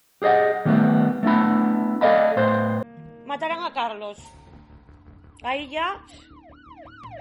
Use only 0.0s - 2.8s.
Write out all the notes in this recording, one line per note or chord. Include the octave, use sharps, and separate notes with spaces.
G4 G#4 C#5 D#5 F#5
D#3 G3 A3 B3
A3 B3 D4 E4 B5
A4 C5 D5 D#5 F5 B5
A2 B4 C5 C6